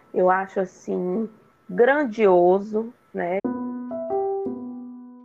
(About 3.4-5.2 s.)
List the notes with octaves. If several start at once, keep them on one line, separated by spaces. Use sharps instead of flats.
B3
E5
G4
B3